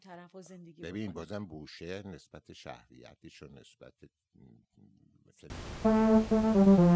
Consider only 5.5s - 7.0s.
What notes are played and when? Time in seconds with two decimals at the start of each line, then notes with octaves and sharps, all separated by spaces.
5.85 A3
6.31 A3
6.43 A3
6.55 G3
6.66 G3
6.78 F3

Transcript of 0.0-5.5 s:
طرف و زندگی ببین بکنن. بازم بوشهر نسبت شهریتش و نسبت مثلا